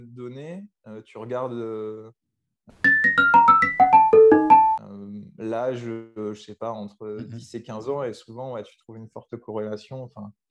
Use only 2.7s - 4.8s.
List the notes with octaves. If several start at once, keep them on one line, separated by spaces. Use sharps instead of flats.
A6
A#6
F6
A#5
E6
B6
F#5
A5
A4
D#4
A5